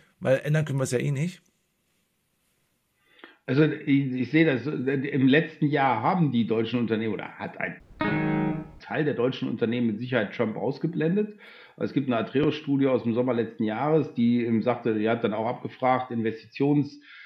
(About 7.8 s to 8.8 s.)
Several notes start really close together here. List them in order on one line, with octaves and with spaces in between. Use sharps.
D#4 G#3 F#3 D#3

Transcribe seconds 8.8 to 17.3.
Teil der deutschen Unternehmen mit Sicherheit Trump ausgeblendet. Es gibt eine Atreus-Studie aus dem Sommer letzten Jahres, die sagte, die hat dann auch abgefragt, Investitionsneigung,